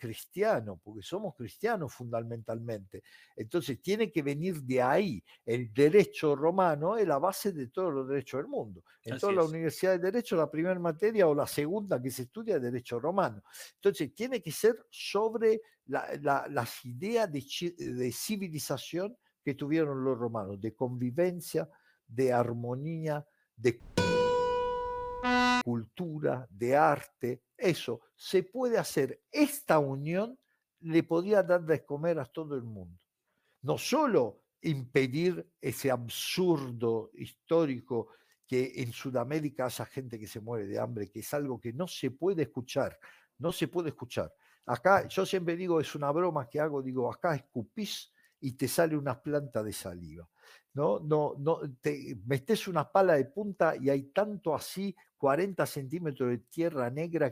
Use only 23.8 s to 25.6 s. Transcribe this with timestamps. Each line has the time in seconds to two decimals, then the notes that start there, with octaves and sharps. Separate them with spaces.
23.98 B4
25.24 B3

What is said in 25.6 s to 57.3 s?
cultura, de arte, eso, se puede hacer. Esta unión le podía dar de comer a todo el mundo. No solo impedir ese absurdo histórico que en Sudamérica haya gente que se muere de hambre, que es algo que no se puede escuchar, no se puede escuchar. Acá, yo siempre digo, es una broma que hago, digo, acá escupís y te sale una planta de saliva. ¿no? No, no, te metes una pala de punta y hay tanto así, 40 centímetros de tierra negra